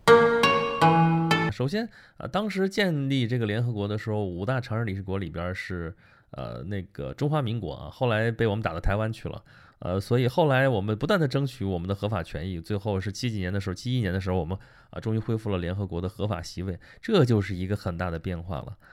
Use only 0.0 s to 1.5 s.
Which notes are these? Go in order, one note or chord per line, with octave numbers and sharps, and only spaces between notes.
A#3
C#5
E3
A4